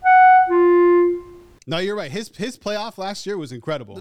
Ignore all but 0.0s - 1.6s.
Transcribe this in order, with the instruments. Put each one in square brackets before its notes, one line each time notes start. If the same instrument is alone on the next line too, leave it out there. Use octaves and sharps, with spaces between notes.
[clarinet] F#5
F4